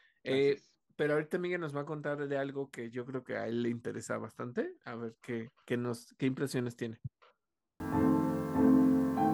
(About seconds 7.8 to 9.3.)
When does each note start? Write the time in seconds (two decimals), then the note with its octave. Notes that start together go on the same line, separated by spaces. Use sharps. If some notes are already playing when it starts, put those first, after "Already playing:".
Already playing: F2 D#3 A3 C4
7.92 F2 D#3 A3 C4 A5
8.55 F2 D#3 A3 C4 A5
9.17 D#3 A3 C4 G5